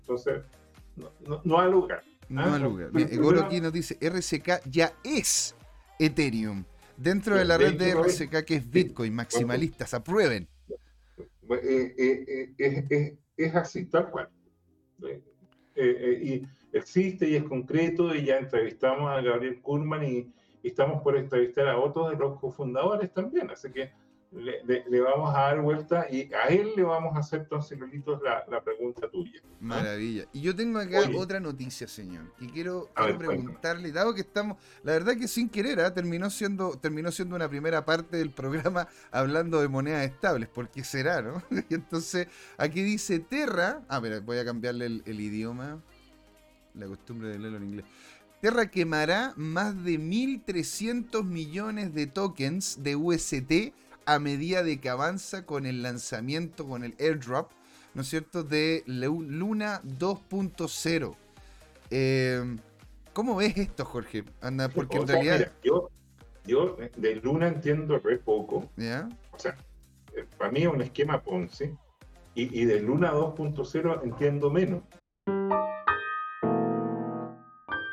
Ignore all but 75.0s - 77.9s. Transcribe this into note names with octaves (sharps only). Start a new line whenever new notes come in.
G3
D#5 A5 D6
D#6 G6 A6 A#6
B2 E3 A3 A#3
D6 G6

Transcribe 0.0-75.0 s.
Entonces, no, no, no lugar. No hay lugar. Goro aquí nos dice, RCK ya es Ethereum dentro de la red de RSK que es Bitcoin, maximalistas, aprueben. Eh, eh, eh, es así, tal cual. y existe y es concreto y ya entrevistamos a Gabriel Kurman y, y estamos por entrevistar a otros de los cofundadores también, así que le, vamos a dar vuelta y a él le vamos a hacer, entonces, Lolitos, la, la pregunta tuya. Maravilla. Y yo tengo acá otra noticia, señor, y quiero, preguntarle, dado que estamos, la verdad que sin querer, ¿ah? terminó, siendo, terminó siendo una primera parte del programa hablando de monedas estables, porque será, no? y entonces, aquí dice Terra, ah, pero voy a cambiarle el, el idioma, la costumbre de leerlo en inglés. Terra quemará más de 1.300 millones de tokens de UST a medida de que avanza con el lanzamiento, con el airdrop, ¿no es cierto?, de Luna 2.0. Eh, ¿Cómo ves esto, Jorge? Anda, porque en realidad. yo, yo de Luna entiendo re poco. ¿Ya? O sea, eh, para mí es un esquema Ponzi. Y, de Luna 2.0 entiendo menos.